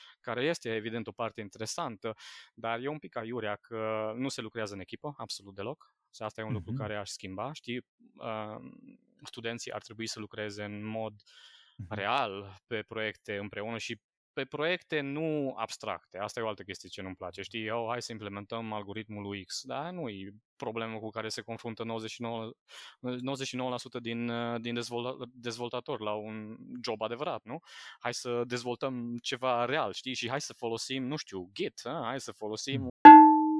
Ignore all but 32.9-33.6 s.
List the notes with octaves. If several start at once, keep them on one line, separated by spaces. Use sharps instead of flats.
D#4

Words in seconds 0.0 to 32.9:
care este evident o parte interesantă, dar e un pic aiurea că nu se lucrează în echipă, absolut deloc. Și asta e un lucru Mhm. care aș schimba, știi? Uh, studenții ar trebui să lucreze în mod Mhm. real pe proiecte împreună și pe proiecte nu abstracte. Asta e o altă chestie ce nu-mi place. Știi, oh, hai să implementăm algoritmul lui X. Dar nu e problemă cu care se confruntă 99, 99% din, uh, din dezvolta, dezvoltatori la un job adevărat, nu? Hai să dezvoltăm ceva real, știi? Și hai să folosim, nu știu, Git, a? hai să folosim Mhm.